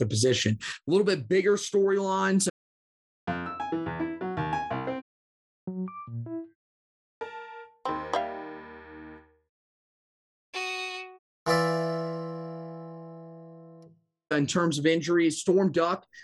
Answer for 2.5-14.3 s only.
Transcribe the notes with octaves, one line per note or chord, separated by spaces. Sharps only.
F2
E6
G#5
E3
E2
E4
F#3
D#2
G#5
C2
C4
F#3
D6
A#2
E4
A#4 A5
D#2 D#3 C4 B5
G3 E5 F5
F#4 D#6
E3 F4 D5 E5